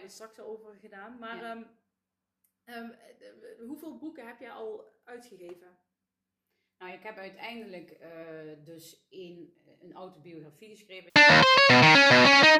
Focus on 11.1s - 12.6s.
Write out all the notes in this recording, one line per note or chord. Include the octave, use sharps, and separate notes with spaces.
D4
D#2
C5
C#5
B2
D#3
C#4
B2
C#4
D#4